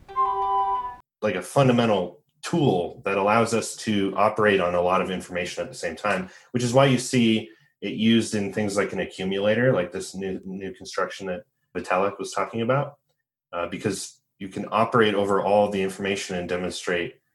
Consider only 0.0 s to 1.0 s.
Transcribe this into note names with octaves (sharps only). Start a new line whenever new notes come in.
G4
C6
G4 B5
G4
G4
B3